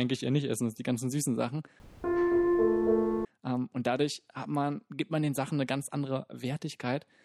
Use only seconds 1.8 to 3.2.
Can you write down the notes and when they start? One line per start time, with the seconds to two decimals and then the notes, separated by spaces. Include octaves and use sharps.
2.04 F4
2.31 F4
2.59 A3
2.87 A3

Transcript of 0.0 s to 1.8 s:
eigentlich eher nicht essen muss, die ganzen süßen Sachen.